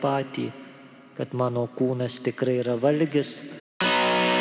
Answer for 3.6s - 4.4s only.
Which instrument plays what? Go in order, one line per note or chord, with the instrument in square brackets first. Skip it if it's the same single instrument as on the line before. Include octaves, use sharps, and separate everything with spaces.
[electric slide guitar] F#3 B3 D#4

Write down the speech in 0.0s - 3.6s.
patį, kad mano kūnas tikrai yra valgis